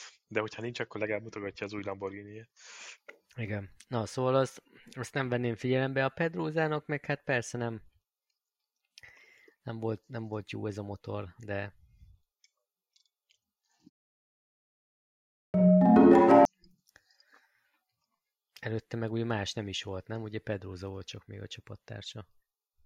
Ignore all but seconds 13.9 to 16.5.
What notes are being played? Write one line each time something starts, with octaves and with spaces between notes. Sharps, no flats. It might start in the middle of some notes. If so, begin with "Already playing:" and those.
F#3
A3 C4
C#4 F4 G#4 A4
C#5 G5 B5
C#4 G4 D5 F5 A5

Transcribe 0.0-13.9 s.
De hogyha nincs, akkor legalább mutogatja az új lamborghini -je. Igen. Na, szóval azt, azt nem venném figyelembe a Pedrózának, meg hát persze nem, nem volt, nem volt jó ez a motor, de